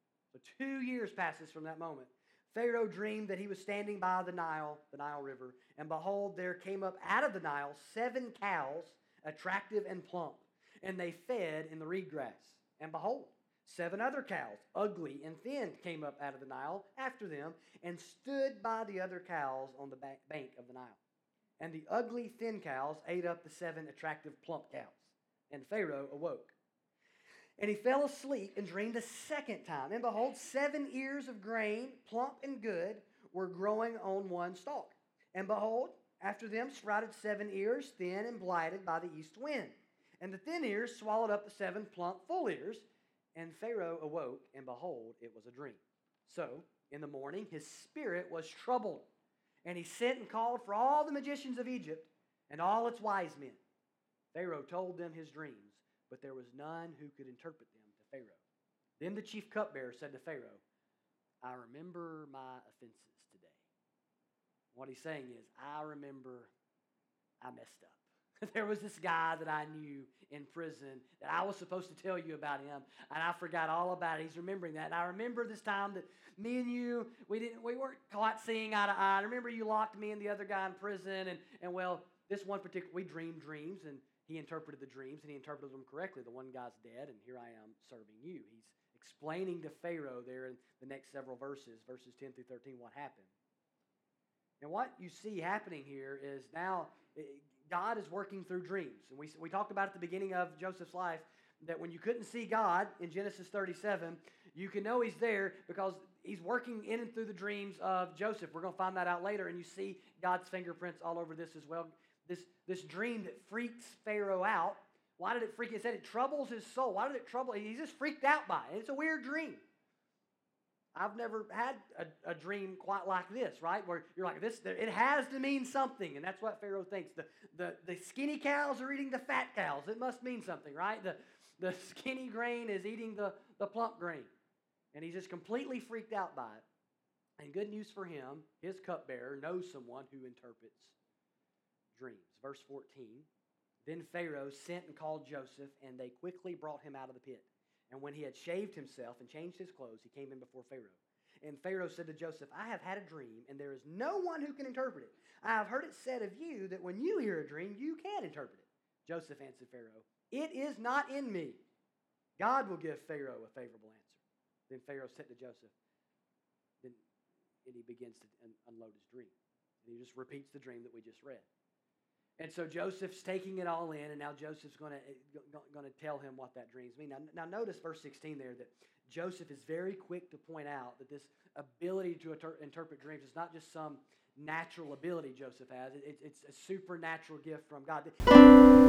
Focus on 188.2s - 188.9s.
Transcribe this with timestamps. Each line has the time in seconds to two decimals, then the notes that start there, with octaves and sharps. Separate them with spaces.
188.27 B4
188.31 D4
188.34 C4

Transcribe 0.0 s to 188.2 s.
so two years passes from that moment, Pharaoh dreamed that he was standing by the Nile, the Nile River, and behold, there came up out of the Nile seven cows, attractive and plump and they fed in the reed grass. And behold, seven other cows, ugly and thin, came up out of the Nile after them and stood by the other cows on the bank of the Nile. And the ugly, thin cows ate up the seven attractive, plump cows. And Pharaoh awoke. And he fell asleep and dreamed a second time. And behold, seven ears of grain, plump and good, were growing on one stalk. And behold, after them sprouted seven ears, thin and blighted by the east wind. And the thin ears swallowed up the seven plump full ears. And Pharaoh awoke, and behold, it was a dream. So, in the morning, his spirit was troubled. And he sent and called for all the magicians of Egypt and all its wise men. Pharaoh told them his dreams, but there was none who could interpret them to Pharaoh. Then the chief cupbearer said to Pharaoh, I remember my offenses today. What he's saying is, I remember I messed up. there was this guy that I knew in prison that I was supposed to tell you about him, and I forgot all about it. He's remembering that. And I remember this time that me and you, we didn't we weren't quite seeing eye to eye. I remember you locked me and the other guy in prison, and, and well, this one particular we dreamed dreams, and he interpreted the dreams and he interpreted them correctly. The one guy's dead, and here I am serving you. He's explaining to Pharaoh there in the next several verses, verses 10 through 13, what happened. And what you see happening here is now God is working through dreams. And we, we talked about at the beginning of Joseph's life that when you couldn't see God in Genesis 37, you can know He's there because He's working in and through the dreams of Joseph. We're going to find that out later, and you see God's fingerprints all over this as well. This, this dream that freaks Pharaoh out. Why did it freak? It said it troubles his soul. Why did it trouble? He's just freaked out by it. It's a weird dream. I've never had a, a, dream quite like this, right? Where you're like, this, it has to mean something. And that's what Pharaoh thinks. The, the, the skinny cows are eating the fat cows. It must mean something, right? The, the skinny grain is eating the, the plump grain. And he's just completely freaked out by it. And good news for him, his cupbearer knows someone who interprets dreams. Verse 14 Then Pharaoh sent and called Joseph, and they quickly brought him out of the pit. And when he had shaved himself and changed his clothes, he came in before Pharaoh. And Pharaoh said to Joseph, I have had a dream, and there is no one who can interpret it. I have heard it said of you that when you hear a dream, you can interpret it. Joseph answered Pharaoh, It is not in me. God will give Pharaoh a favorable answer. Then Pharaoh said to Joseph, then and he begins to unload his dream. And he just repeats the dream that we just read. And so Joseph's taking it all in, and now Joseph's going to, tell him what that dreams mean. Now, now, notice verse 16 there that Joseph is very quick to point out that this ability to inter- interpret dreams is not just some natural ability Joseph has, it, it's a supernatural gift from God.